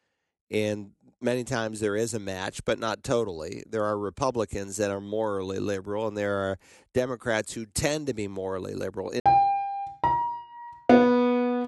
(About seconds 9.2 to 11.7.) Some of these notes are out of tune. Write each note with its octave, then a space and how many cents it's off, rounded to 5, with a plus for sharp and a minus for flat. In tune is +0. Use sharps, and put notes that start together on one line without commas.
G5 +25
A#5 +30
B3 -15